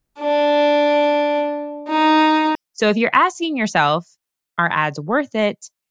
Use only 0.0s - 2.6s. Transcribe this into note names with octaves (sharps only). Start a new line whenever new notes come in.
D4
D#4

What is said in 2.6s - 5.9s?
So if you're asking yourself, are ads worth it?